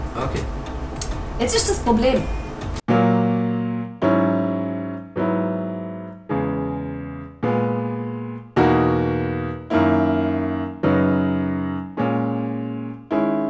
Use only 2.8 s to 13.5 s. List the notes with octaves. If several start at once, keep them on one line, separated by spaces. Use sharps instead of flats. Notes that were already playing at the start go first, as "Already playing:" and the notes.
A#2 F#3 A#3
G#2 F#3 C#4 E4
G#2 F#3 B3 E4
E2 C#3 G#3
A#2 G#3 B3
E2 B2 A#3 D#4 F#4
F#2 D#3 A#3 E4
F#2 C#3 F#3 B3 D#4
A#2 G#3 C#4
D#3 G#3 C#4 E4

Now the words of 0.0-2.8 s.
Okay. Jetzt ist das Problem.